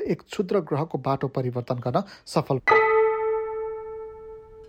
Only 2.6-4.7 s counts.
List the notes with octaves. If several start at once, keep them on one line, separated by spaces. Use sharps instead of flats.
A4 D#6 B6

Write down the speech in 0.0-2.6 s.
एक क्षुद्र ग्रहको बाटो परिवर्तन गर्न सफल